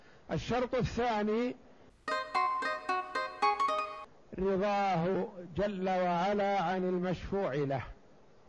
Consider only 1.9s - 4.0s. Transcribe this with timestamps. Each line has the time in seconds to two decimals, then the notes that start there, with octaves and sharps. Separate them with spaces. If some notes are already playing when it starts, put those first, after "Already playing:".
2.08 C5 D#5
2.35 F#4 C6
2.62 C5 D#5
2.89 F#4
3.15 C5 D#5
3.42 G#4 C#6
3.60 C#6
3.68 D#5
3.78 D#6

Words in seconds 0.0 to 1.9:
الشرط الثاني